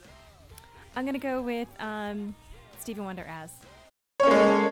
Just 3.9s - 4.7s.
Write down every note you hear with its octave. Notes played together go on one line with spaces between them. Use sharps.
G#3 A#3 C#4 A4 C#5